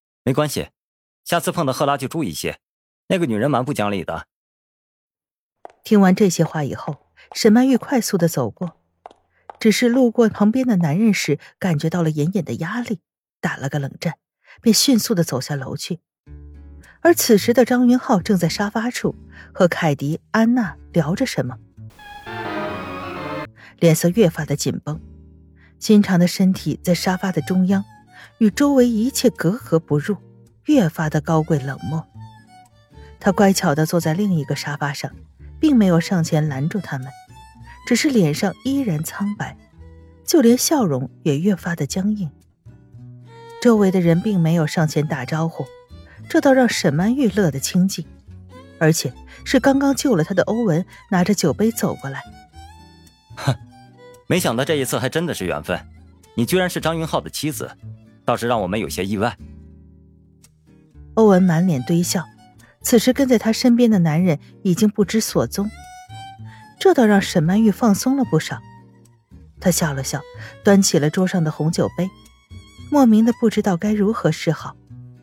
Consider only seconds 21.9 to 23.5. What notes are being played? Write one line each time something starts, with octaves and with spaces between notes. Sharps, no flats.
G#5
A2 F4 G4 A5
D#3 G#3 D#4 F4 G4 B4
F#2 C#4 D#6
F4 F#5 E6
D3 D#4 A4 C5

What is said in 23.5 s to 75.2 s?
脸色越发的紧绷，新长的身体在沙发的中央，与周围一切格格不入，越发的高贵冷漠。他乖巧的坐在另一个沙发上，并没有上前拦住他们。只是脸上依然苍白，就连笑容也越发的僵硬。周围的人并没有上前打招呼，这倒让沈曼玉乐得清静。而且是刚刚救了他的欧文拿着酒杯走过来。哼，没想到这一次还真的是缘分，你居然是张云浩的妻子，倒是让我们有些意外。欧文满脸堆笑，此时跟在他身边的男人已经不知所踪。这倒让沈曼玉放松了不少，她笑了笑，端起了桌上的红酒杯，莫名的不知道该如何是好。